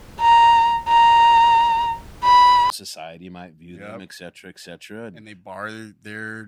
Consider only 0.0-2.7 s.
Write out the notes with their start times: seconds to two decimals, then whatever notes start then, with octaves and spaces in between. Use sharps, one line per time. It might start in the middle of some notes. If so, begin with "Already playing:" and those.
0.21 A#5
0.89 A#5
2.25 B5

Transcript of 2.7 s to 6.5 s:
society might view them, Yep. et cetera, et cetera. and they bar their